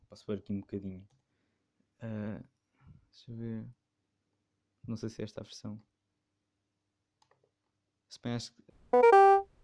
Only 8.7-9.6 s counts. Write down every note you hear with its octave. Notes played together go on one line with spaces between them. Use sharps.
B3
A#4
G4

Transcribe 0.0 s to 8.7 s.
Posso ver aqui um bocadinho. Uh, deixa eu ver. Não sei se é esta a versão. A Spain acho,